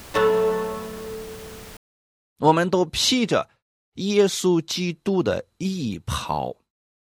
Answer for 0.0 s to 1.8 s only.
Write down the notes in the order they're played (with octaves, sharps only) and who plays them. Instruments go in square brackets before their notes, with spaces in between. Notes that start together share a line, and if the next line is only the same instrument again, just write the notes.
[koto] F#3 A3 B3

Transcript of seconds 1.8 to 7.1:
我们都披着耶稣基督的衣袍。